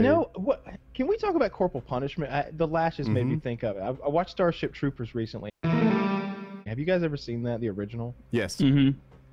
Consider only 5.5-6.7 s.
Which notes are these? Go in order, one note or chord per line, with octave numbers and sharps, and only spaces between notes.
E3
A#3
A3
G3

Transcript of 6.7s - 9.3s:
Have you guys ever seen that? The original. yes, Mm-hmm.